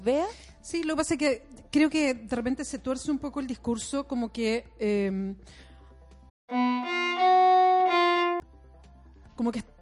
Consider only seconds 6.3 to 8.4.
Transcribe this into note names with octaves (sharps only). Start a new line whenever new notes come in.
B3
F4
F#4
F4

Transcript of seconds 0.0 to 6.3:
Vea, Sí, lo que pasa es que creo que de repente se tuerce un poco el discurso como que eh,